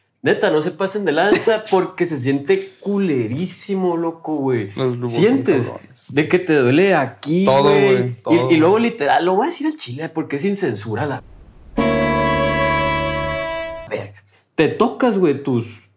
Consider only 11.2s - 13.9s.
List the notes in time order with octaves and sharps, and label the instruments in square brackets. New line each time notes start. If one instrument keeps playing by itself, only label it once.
[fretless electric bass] D2 A#3 C#4 [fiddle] E4 [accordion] C#5 [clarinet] B5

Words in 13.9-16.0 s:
verga. Te tocas, güey, tus,